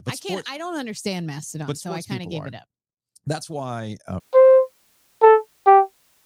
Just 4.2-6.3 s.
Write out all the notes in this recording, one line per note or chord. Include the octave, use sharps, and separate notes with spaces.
C5
A4
G4